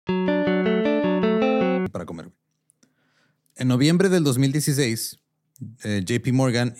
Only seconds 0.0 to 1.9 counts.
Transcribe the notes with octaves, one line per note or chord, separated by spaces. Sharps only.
F#3
D4
F#3
A3
D4
F#3
A3
C4
F#3